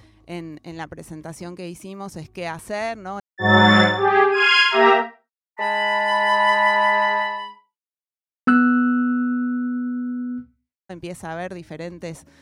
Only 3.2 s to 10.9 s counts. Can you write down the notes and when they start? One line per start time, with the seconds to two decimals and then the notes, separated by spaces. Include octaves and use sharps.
3.38 G#2 F#3 A6
3.97 G4 G#4
4.31 C6 F6 G#6 D#7
4.70 A#3 G4 E5 A#5
5.59 G#3 A5 B5
8.47 B3 E6 F#6